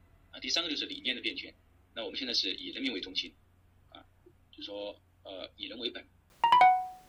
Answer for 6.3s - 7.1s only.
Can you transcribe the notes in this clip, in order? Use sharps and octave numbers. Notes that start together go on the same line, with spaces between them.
A#5
B5
F#5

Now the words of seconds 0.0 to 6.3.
啊。第三个就是理念的变迁。那我们现在是以人民为中心啊，就说呃以人为本，